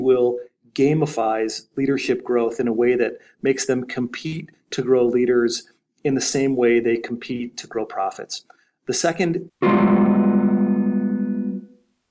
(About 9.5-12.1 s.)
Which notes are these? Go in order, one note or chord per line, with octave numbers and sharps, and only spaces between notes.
G3 G#3 B3 F4 F#4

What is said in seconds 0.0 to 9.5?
will, gamifies leadership growth in a way that makes them compete to grow leaders in the same way they compete to grow profits. The second